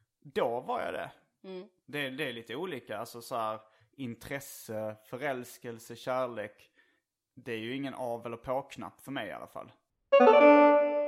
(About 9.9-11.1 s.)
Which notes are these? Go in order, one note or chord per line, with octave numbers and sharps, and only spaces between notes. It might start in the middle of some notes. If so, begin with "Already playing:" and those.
C#5
B3
A4
D5
D4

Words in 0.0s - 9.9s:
Då var jag det. Det, det är lite olika, alltså så här intresse, förälskelse, kärlek. Det är ju ingen av eller på-knapp för mig i alla fall.